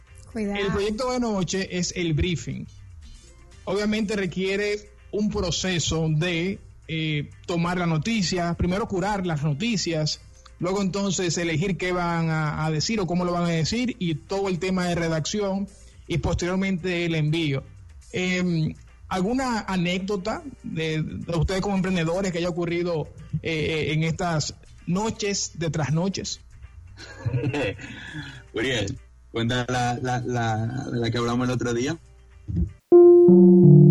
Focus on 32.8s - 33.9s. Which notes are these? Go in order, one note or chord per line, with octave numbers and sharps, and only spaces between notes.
F4
F#3
D3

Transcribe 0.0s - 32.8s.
el proyecto de noche es el briefing. Obviamente requiere un proceso de eh, tomar la noticia, primero curar las noticias, luego entonces elegir qué van a, decir o cómo lo van a decir y todo el tema de redacción y posteriormente el envío. Em, ¿Alguna anécdota de, ustedes como emprendedores que haya ocurrido en estas noches de trasnoches. Uriel, cuenta la, la, la, la que hablamos el otro día.